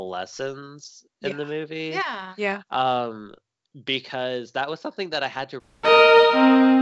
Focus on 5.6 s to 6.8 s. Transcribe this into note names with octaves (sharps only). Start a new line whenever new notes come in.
A#4 D#5
C4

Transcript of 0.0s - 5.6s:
lessons in yeah. the movie. Yeah. Yeah. Um, because that was something that I had to